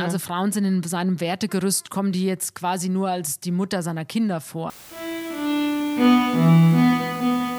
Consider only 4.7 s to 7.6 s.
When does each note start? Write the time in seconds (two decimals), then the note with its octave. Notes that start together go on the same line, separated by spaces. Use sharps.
4.91 E4
5.34 D4
5.98 B3
6.37 E3
6.75 B3
7.20 B3